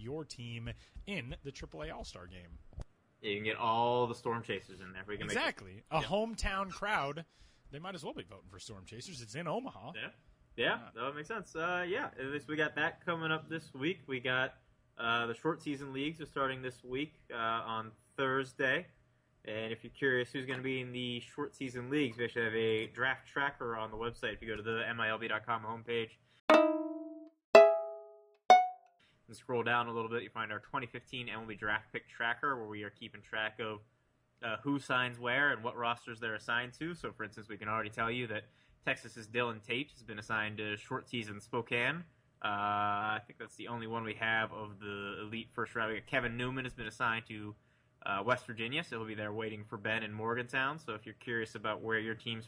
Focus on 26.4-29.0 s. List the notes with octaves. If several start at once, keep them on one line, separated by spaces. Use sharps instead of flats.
D#4 E4
G#4 E5
F#5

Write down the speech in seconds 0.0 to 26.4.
your team in the AAA All Star Game. Yeah, you can get all the storm chasers in there. We can exactly a hometown crowd they might as well be voting for Storm Chasers. It's in Omaha. Yeah, yeah, that would make sense. Uh, yeah, at least we got that coming up this week. We got uh, the short season leagues are starting this week uh, on Thursday. And if you're curious who's going to be in the short season leagues, we actually have a draft tracker on the website. If you go to the MILB.com homepage